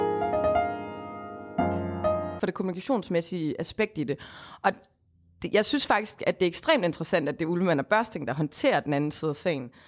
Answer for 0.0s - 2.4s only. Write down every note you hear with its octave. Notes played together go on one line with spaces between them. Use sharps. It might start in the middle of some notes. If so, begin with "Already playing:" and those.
Already playing: G#2 F3 G#3 G#4 A#4
F5
D#5
D#5
F5
F#2 F3 G#3 F5
D#5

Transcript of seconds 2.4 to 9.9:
for det kommunikationsmæssige aspekt i det. Og det, jeg synes faktisk, at det er ekstremt interessant, at det er Ullemann og Børsting, der håndterer den anden side af sagen.